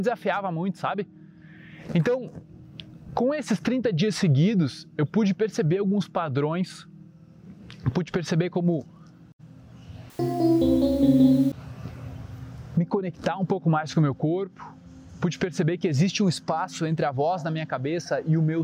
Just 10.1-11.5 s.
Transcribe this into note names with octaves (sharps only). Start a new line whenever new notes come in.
C3 F4
E4
D2 C4
C#4
C#3 C4
C4
C#4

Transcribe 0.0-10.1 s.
desafiava muito, sabe? Então, com esses 30 dias seguidos, eu pude perceber alguns padrões, pude perceber como